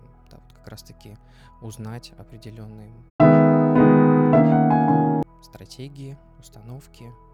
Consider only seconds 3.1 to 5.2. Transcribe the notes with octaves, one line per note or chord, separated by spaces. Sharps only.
D#3 G#3 B3 E5
D#3 G#3 B3
D#3 A#3 C#4 E5
F#5
G#5
D#3 A#3 C#4 G#5